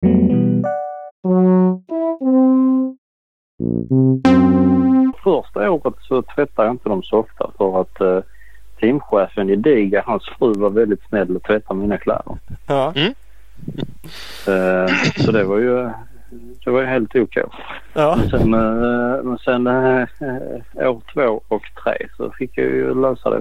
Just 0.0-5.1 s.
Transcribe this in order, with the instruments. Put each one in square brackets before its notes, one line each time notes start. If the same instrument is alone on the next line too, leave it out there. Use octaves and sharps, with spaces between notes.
[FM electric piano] F2 F#3 G3 A3 B3
B2 E3 G3 B3
D5 F#5
[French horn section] F#3
E4
C4
[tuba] A#1
C3
[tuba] F#2 [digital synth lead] C4